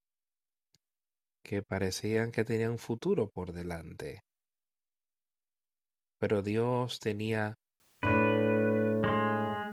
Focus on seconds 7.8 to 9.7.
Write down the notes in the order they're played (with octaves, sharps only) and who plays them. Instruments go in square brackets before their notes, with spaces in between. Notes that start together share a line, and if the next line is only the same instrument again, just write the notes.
[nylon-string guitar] A2 A3 D4 [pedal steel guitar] B4
[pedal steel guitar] G#3 C6